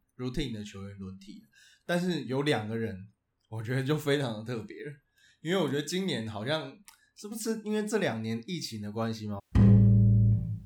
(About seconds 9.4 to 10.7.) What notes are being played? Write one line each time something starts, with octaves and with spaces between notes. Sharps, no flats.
A1 G3